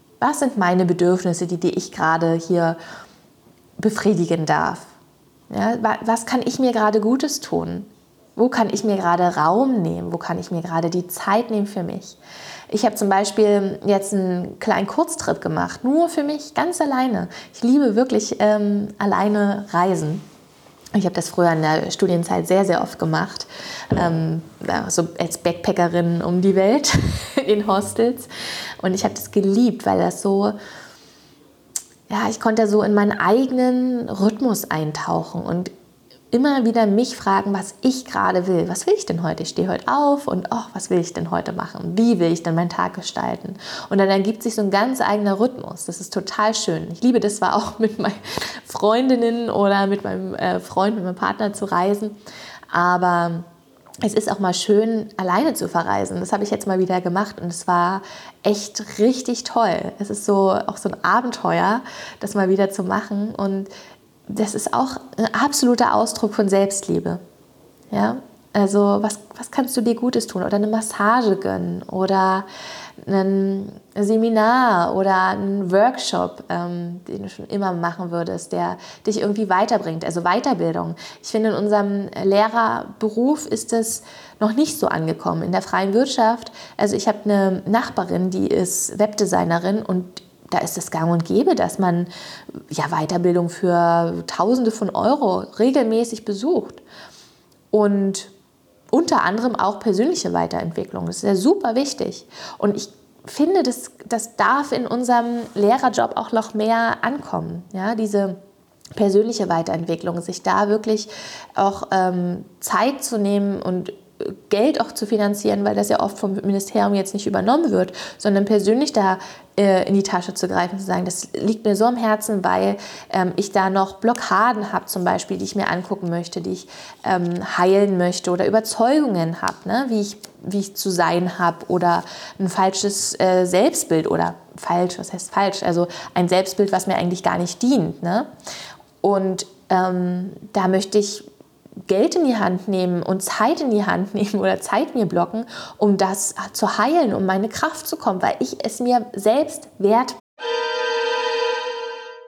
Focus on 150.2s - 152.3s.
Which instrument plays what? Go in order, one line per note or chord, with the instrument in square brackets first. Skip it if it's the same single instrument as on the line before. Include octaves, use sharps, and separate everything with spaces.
[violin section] A#4 B4 D#5 A5 F6 G6